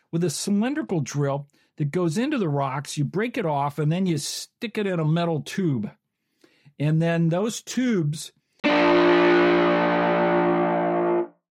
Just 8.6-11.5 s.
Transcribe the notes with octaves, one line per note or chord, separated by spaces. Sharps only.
F3 D4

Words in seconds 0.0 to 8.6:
with a cylindrical drill that goes into the rocks. You break it off and then you stick it in a metal tube. And then those tubes